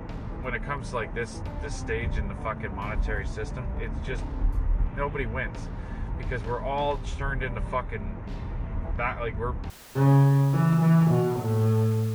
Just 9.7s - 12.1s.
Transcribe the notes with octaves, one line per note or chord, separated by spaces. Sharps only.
C#3
E3
E3
B2
A2